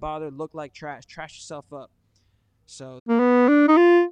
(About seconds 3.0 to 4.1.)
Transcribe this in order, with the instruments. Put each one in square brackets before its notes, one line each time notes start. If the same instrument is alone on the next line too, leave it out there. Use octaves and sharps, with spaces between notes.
[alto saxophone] A#3
B3
D4
D#4
F4